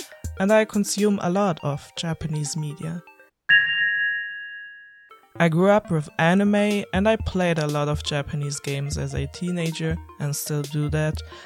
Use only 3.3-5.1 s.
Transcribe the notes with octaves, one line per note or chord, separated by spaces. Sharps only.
G#6 A#6 F7